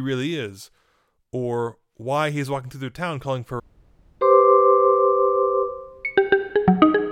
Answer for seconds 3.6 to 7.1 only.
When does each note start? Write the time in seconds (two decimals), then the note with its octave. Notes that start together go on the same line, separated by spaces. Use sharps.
4.21 G4 B4 C5 C6 D6
6.05 C#7
6.17 G4
6.32 G4
6.56 G#4
6.68 F#3
6.82 D#4
6.94 G#4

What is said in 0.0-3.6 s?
really is, or why he is walking through their town calling for